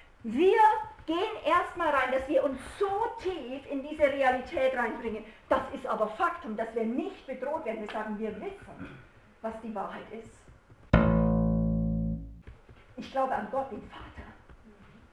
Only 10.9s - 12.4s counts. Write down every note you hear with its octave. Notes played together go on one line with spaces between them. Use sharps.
A1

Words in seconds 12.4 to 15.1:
Ich glaube an Gott, den Vater.